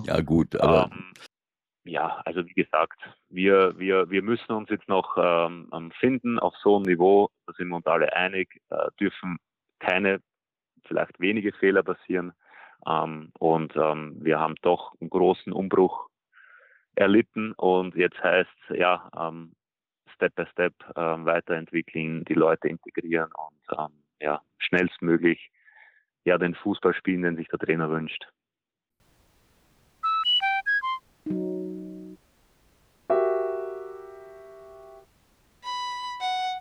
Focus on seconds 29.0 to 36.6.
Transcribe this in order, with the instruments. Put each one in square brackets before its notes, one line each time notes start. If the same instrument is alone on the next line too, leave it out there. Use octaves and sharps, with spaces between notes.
[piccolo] E6
F#7
G5
G#6
C6
[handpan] F#3 D#4
[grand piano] F#4 G4 A#4 E5
[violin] B5
F#5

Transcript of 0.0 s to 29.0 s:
Ja, gut, aber. Ähm, ja, also wie gesagt, wir, wir, wir müssen uns jetzt noch ähm, finden auf so einem Niveau, da sind wir uns alle einig, äh, dürfen keine, vielleicht wenige Fehler passieren. Ähm, und ähm, wir haben doch einen großen Umbruch erlitten und jetzt heißt ja ähm, Step by Step ähm, weiterentwickeln, die Leute integrieren und ähm, ja schnellstmöglich ja den Fußball spielen, den sich der Trainer wünscht.